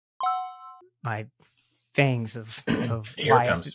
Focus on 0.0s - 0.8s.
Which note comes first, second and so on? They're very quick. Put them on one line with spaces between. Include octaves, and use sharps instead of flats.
C6 F#5 E6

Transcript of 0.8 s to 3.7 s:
my fangs of of Here why it comes.